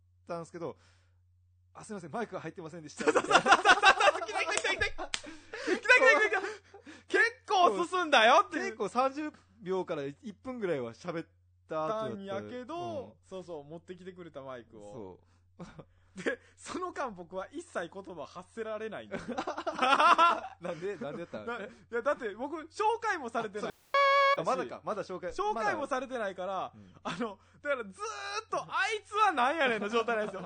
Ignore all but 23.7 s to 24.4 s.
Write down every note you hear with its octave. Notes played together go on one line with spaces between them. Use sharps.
C#5